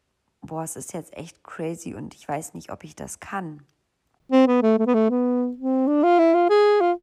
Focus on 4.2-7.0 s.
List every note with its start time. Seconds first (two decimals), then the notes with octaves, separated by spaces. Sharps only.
4.32 C4
4.47 B3
4.62 A3
4.78 A3
4.87 B3
4.94 A3
5.10 B3
5.57 C4
5.87 D4
6.03 F4
6.19 E4
6.34 F4
6.50 G#4
6.81 F4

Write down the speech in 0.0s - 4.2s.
boah, es ist jetzt echt crazy und ich weiß nicht, ob ich das kann.